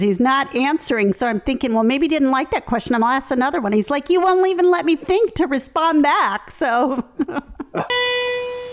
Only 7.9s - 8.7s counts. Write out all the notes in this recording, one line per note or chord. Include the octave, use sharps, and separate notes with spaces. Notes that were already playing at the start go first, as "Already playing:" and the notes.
Already playing: B4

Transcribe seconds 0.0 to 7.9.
He's not answering. So I'm thinking, well, maybe he didn't like that question. I'll ask another one. He's like, you won't even let me think to respond back. So.